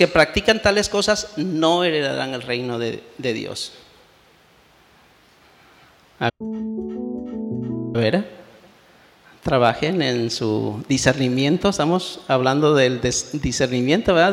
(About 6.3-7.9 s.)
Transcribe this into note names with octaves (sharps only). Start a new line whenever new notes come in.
A3
A3
F#4
B3
D4
A3
B2
E4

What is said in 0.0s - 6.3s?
que practican tales cosas no heredarán el reino de, Dios. A